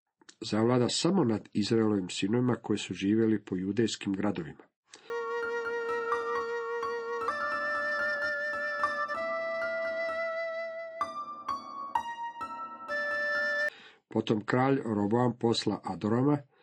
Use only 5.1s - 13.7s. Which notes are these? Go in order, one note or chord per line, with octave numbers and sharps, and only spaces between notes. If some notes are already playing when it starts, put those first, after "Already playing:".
Already playing: A#4 C#6
F6
F6
E6
D6
C#6
C#6
E6
D5 D6
F6
E6
E6
F6
F6
E6
E6
D6
D5
E5 E6
F6
F6
E6
D6
C#6
A#5
E6
D5 E6
E6
F6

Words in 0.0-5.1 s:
zavlada samo nad Izraelovim sinovima koji su živjeli po judejskim gradovima.